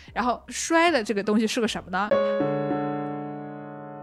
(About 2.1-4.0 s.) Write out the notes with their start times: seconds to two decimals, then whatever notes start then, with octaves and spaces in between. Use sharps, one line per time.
2.11 G#3 C#5
2.40 D3
2.70 D3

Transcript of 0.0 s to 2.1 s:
然后摔的这个东西是个什么呢？